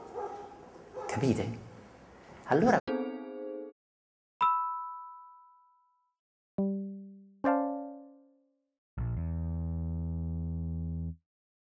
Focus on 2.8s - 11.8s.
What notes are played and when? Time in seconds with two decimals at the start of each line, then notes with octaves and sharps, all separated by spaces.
2.87 B3 C4 D#4 G#4 A4 C5
4.41 B5 E6
6.58 G3
7.44 C#4 C5 D5 F5 A5
8.98 A#1
9.17 E2